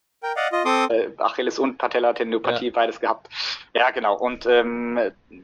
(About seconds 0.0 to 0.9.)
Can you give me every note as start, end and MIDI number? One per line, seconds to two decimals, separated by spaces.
0.23 0.32 70
0.23 0.32 79
0.36 0.47 74
0.36 0.47 75
0.36 0.47 77
0.36 0.47 78
0.52 0.63 65
0.52 0.63 75
0.65 0.84 60
0.65 0.84 69
0.65 0.84 84
0.65 0.84 86
0.65 0.84 87